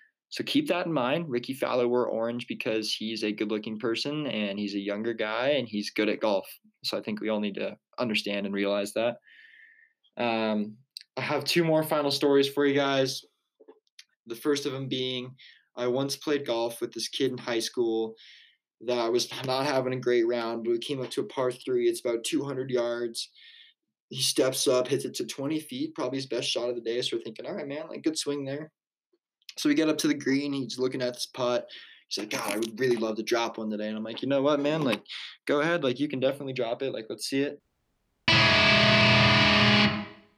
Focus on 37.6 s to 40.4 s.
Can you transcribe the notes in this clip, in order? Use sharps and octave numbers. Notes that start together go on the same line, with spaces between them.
G#3 E4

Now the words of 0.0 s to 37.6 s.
so keep that in mind. Rickie Fowler wore orange because he's a good looking person and he's a younger guy and he's good at golf. So I think we all need to understand and realize that. Um, I have two more final stories for you guys. The first of them being I once played golf with this kid in high school that was not having a great round, but we came up to a par three. It's about 200 yards. He steps up, hits it to 20 feet, probably his best shot of the day. So we're thinking, all right, man, like good swing there so we get up to the green. He's looking at this putt. He's like, God, I would really love to drop one today. And I'm like, you know what, man? Like, go ahead. Like, you can definitely drop it. Like, let's see it.